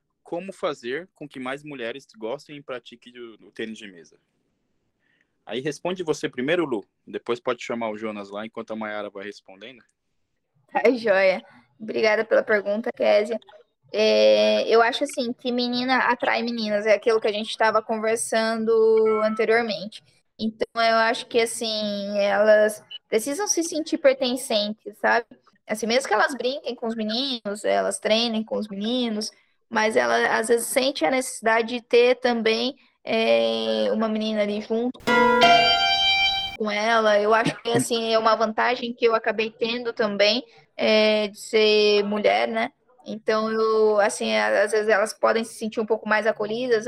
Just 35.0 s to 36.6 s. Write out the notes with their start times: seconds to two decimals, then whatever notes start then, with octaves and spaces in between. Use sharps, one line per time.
35.07 A#3 B4
35.43 F5 G5